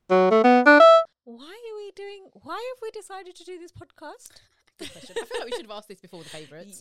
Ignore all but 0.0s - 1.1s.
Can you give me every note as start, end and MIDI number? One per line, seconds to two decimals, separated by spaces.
0.10 0.28 54
0.31 0.41 57
0.44 0.60 59
0.66 0.76 62
0.80 0.98 76